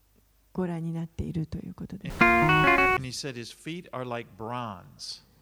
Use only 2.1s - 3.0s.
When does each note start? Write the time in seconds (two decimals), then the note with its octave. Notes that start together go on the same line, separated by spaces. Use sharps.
2.21 A#3 F4
2.42 D#3
2.49 F#4
2.64 C#4 F4
2.78 F#4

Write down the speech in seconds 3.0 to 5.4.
And he said his feet are like bronze.